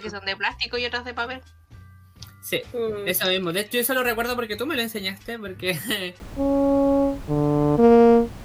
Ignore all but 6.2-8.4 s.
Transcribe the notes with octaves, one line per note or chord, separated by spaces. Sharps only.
C#4
D3
A#3